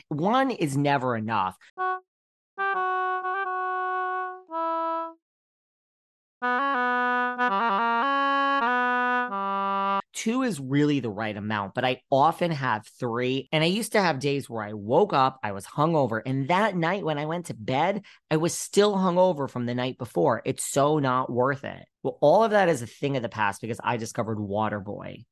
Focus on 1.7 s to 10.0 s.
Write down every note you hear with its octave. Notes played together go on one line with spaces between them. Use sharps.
F#4
G4
F#4
F#4
G4
F#4
E4
B3
C#4
B3
B3
G3
A#3
G3
A#3
C#4
A#3
B3
G3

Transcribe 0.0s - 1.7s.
One is never enough.